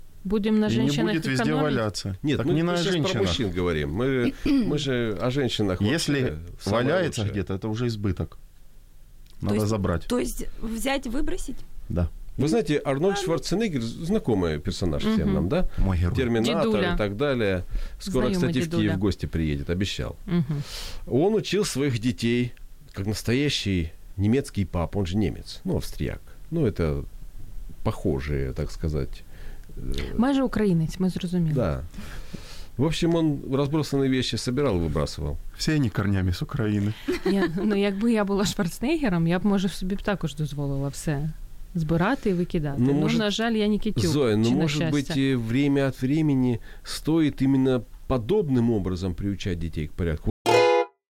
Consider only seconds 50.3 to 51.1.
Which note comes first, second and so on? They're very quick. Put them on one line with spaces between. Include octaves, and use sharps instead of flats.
F4 A4 G#4 B4 F5